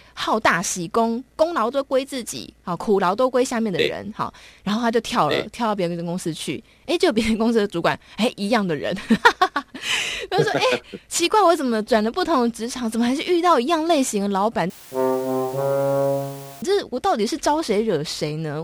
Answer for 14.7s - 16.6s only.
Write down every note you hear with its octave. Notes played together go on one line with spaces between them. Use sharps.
C3
C3
C#3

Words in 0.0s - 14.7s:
好大喜功，功劳都归自己，好，苦劳都归下面的人，好，然后他就跳了，跳到别人的公司去，哎，就别人公司的主管，哎，一样的人，他说，哎，奇怪，我怎么转了不同的职场，怎么还是遇到一样类型的老板？